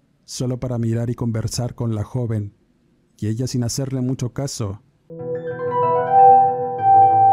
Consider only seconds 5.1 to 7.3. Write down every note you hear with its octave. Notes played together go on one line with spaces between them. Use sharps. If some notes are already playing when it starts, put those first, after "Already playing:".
Already playing: E3
B2
B2 A6
B2 G6
C6
B2 B5
B2 E5
B2 F#5
G5
B2 A5
B2 A5
B2
B2
A2 G5
A2
G5
A2